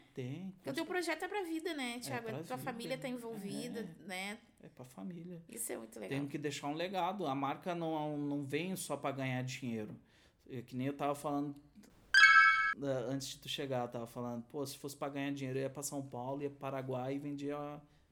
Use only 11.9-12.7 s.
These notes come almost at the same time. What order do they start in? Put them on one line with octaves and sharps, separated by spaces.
G6 G#6 E6 C#7